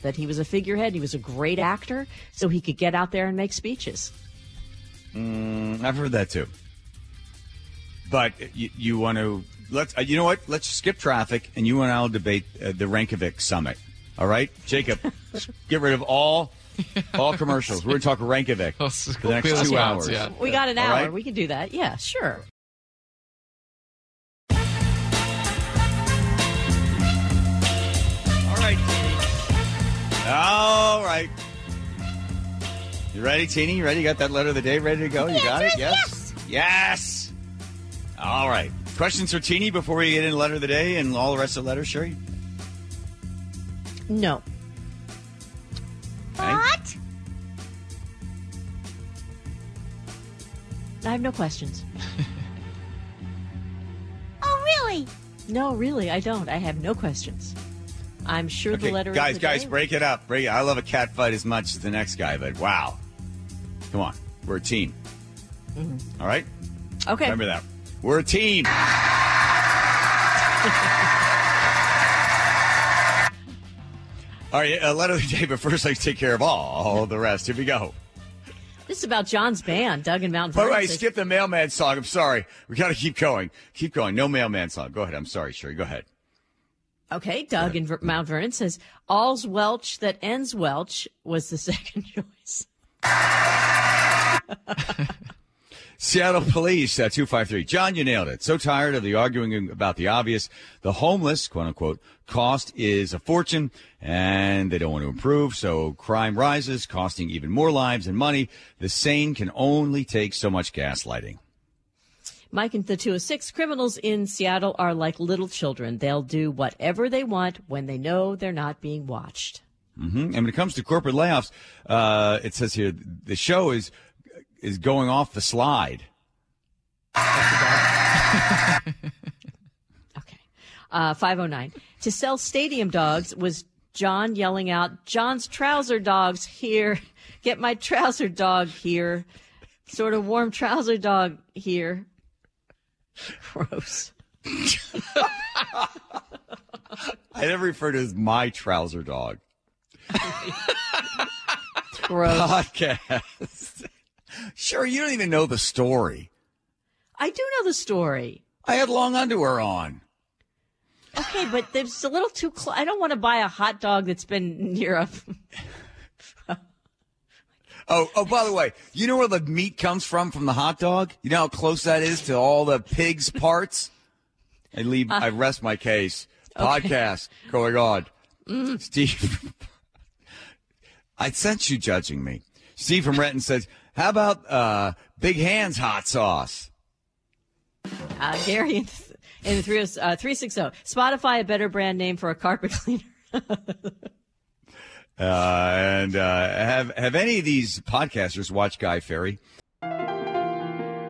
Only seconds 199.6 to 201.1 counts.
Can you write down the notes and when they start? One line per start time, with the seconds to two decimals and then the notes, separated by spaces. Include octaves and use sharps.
199.82 E3 F5
199.91 E5
199.98 F4 F5
200.02 A#3
200.08 G4 G5
200.21 A#3
200.27 G5
200.34 F4 F5
200.41 E3
200.60 E3
200.79 A#3